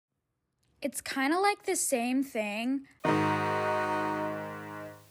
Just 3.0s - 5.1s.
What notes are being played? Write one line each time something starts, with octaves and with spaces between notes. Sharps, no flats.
G#2 D#3 D#4 F#4 D#5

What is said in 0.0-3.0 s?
It's kind of like the same thing